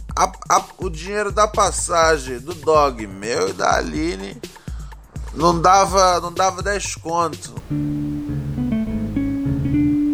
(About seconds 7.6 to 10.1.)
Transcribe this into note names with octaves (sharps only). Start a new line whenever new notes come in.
D2 D3 D4
D2 C#3
B3
A3
G#1 G#2 A3
C#4
E1 D2 C#3
C#4
D4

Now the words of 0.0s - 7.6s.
a, a, o dinheiro da passagem do dog meu e da Aline não dava, não dava 10 conto.